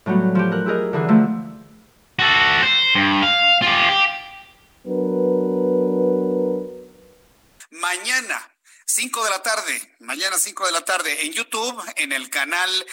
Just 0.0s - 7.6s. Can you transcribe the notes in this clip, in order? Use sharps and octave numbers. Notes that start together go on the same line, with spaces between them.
A2 F#3 G3 B3 F#4
F3 G4
A#4 F#6
E4 G4 G#4 A#4 D#5
D3 E3 G#4
D3 F3 A3
F#4 A4
C5
G2
F5
F4 G4
G4
F#3 B3 D4 A#4 B4